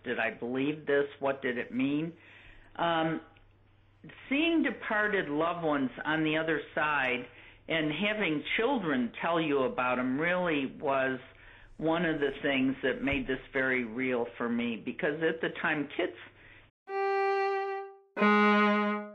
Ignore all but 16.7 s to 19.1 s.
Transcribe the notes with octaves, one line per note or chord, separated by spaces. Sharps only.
G4
G#3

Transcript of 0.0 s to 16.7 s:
Did I believe this? What did it mean? Um, seeing departed loved ones on the other side and having children tell you about them really was one of the things that made this very real for me because at the time kids